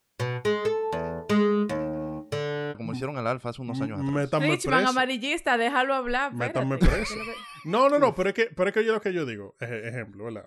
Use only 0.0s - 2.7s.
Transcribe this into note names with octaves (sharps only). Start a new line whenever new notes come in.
B2
G#3
A4
E2
G#3
D#2
D3